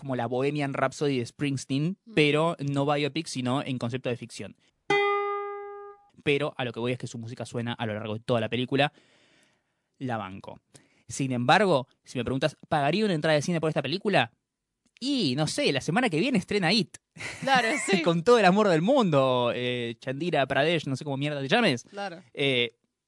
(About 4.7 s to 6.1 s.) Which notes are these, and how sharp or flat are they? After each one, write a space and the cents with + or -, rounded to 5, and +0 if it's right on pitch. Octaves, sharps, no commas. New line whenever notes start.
G#4 -40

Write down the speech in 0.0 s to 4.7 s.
como la Bohemian Rhapsody de Springsteen, pero no biopic, sino en concepto de ficción.